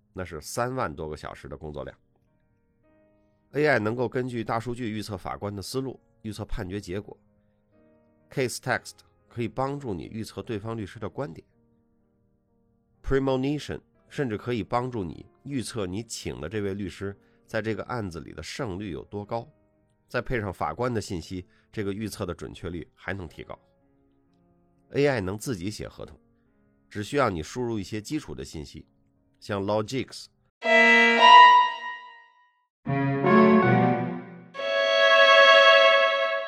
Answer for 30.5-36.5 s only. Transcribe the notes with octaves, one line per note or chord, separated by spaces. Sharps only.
A#3 E5
A#5 B5
C#3
F#3 A3 F4 C#5
B2 F3 G3 F#5
C#5 E5